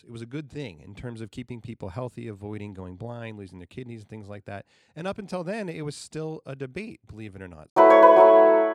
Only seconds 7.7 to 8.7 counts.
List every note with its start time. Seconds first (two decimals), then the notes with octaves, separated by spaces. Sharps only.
7.76 F#3 A3 E4 B4
7.90 C#5
8.02 B4
8.16 F#3 A3 E4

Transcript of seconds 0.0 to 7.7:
It was a good thing in terms of keeping people healthy, avoiding going blind, losing their kidneys, and things like that. And up until then, it was still a debate, believe it or not.